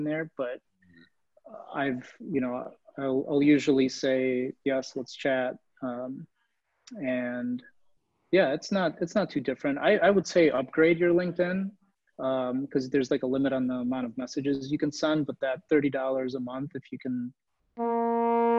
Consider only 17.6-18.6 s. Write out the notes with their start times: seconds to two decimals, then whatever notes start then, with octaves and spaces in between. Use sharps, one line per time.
17.80 A#3